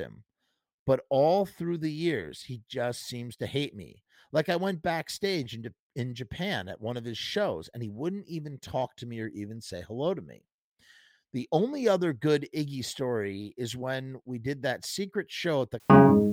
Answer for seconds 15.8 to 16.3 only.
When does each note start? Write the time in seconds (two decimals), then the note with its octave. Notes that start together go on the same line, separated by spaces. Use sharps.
15.89 C#3 F#3 C#4
16.07 G#2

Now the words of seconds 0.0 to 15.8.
him. But all through the years, he just seems to hate me. Like I went backstage in, in Japan at one of his shows, and he wouldn't even talk to me or even say hello to me. The only other good Iggy story is when we did that secret show at the